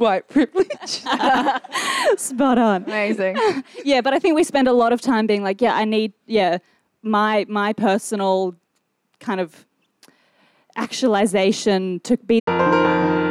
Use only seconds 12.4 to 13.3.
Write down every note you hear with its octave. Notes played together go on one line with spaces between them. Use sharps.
F2 A#4
C5
D#3
A#4
F2
D#3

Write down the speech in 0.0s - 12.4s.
white privilege?" Spot on. Amazing. yeah, but I think we spend a lot of time being like, yeah, I need, yeah, my my personal kind of actualization to be